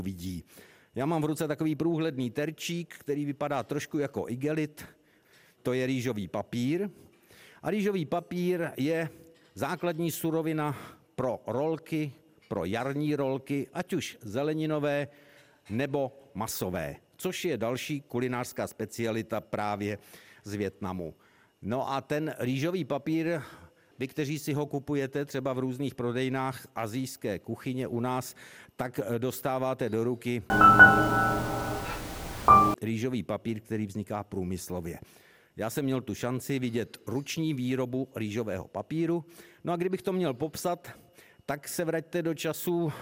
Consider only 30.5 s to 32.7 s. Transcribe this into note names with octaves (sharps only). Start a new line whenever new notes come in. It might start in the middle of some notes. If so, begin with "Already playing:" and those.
Already playing: F#6
E6
F#6
D6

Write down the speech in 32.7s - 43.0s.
rýžový papír, který vzniká průmyslově. Já jsem měl tu šanci vidět ruční výrobu rýžového papíru. No a kdybych to měl popsat, tak se vraťte do časů